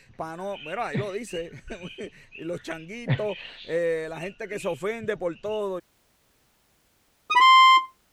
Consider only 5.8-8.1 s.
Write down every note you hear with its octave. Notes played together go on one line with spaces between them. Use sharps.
D#6
B5
C6